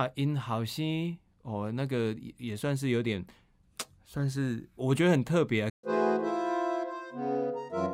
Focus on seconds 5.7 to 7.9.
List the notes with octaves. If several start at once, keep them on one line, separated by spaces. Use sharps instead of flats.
E3 A3 F#4 G#4 B4 C5
E4 F4 C5 E5
C5
C#3 B3
A#5
F#2 E3 F#3 F4 A#4 E5